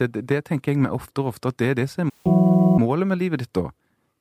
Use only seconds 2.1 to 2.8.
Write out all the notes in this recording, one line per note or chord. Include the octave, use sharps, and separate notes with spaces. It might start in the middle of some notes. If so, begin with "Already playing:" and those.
E3 F#3